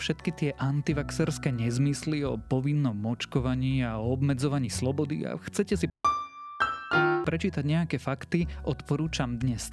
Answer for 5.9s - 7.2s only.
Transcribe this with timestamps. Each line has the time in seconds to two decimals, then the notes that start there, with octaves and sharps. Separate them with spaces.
6.05 D6
6.60 E6 G6
6.91 D#3 F4 F6